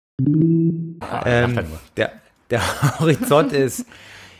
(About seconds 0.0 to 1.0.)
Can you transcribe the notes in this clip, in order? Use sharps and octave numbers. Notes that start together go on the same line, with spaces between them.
C3
D3
D#3
E3